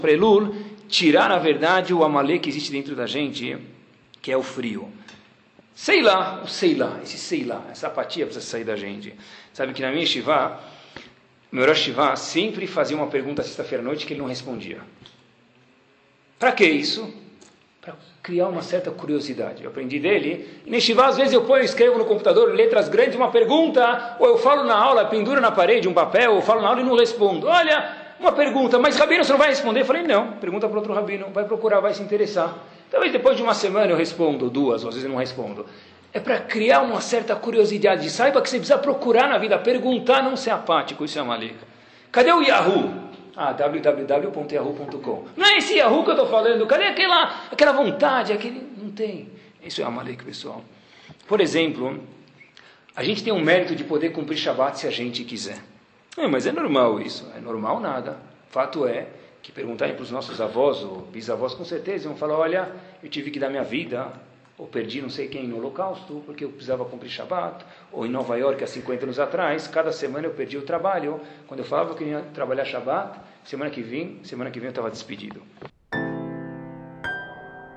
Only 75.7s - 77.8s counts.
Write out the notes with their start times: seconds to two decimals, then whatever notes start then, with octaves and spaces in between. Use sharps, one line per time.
75.92 C3 E3 A3 C4 A6
77.04 G6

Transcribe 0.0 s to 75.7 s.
para Elul, tirar, na verdade, o Amalek que existe dentro da gente, que é o frio. Sei lá, o sei lá, esse sei lá, essa apatia precisa sair da gente. Sabe que na minha Shiva, meu Rosh Shiva sempre fazia uma pergunta sexta-feira à noite que ele não respondia. Para que isso? Para criar uma certa curiosidade. Eu aprendi dele. E Neshivá, às vezes eu ponho, escrevo no computador, letras grandes, uma pergunta, ou eu falo na aula, pendura na parede um papel, ou falo na aula e não respondo. Olha, uma pergunta, mas Rabino, você não vai responder? Eu falei, não, pergunta para outro Rabino, vai procurar, vai se interessar. Talvez depois de uma semana eu respondo, duas, ou às vezes eu não respondo. É para criar uma certa curiosidade. Saiba que você precisa procurar na vida, perguntar, não ser apático, isso é uma liga. Cadê o Yahoo? Ah, www.yahoo.com. Não é esse Yahoo que eu estou falando. Cadê aquela, aquela vontade? Aquele... Não tem. Isso é Amalek, pessoal. Por exemplo, a gente tem um mérito de poder cumprir Shabbat se a gente quiser. É, mas é normal isso. É normal nada. Fato é que perguntarem para os nossos avós ou bisavós, com certeza, vão falar: olha, eu tive que dar minha vida ou perdi não sei quem no holocausto, porque eu precisava cumprir Shabbat, ou em Nova York há 50 anos atrás, cada semana eu perdi o trabalho, quando eu falava que eu ia trabalhar Shabbat, semana que vem, semana que vem eu estava despedido.